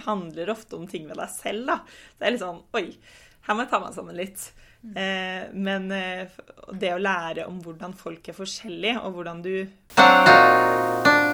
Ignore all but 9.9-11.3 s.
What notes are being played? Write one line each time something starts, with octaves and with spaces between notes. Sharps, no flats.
F#3 C4 D4 F5 F#5
A#2 D#4 F4 F#4
D4